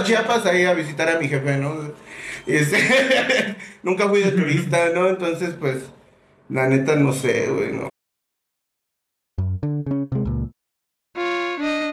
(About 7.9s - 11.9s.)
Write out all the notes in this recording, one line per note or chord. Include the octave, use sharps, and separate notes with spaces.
F#2
D3
C#3 C#4
C3 G#3
C#2 A#2
F4 C#5
D4 D#5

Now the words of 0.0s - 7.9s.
Chiapas ahí a visitar a mi jefe, ¿no? Este, nunca fui de turista, ¿no? Entonces, pues, la neta no sé, güey, ¿no?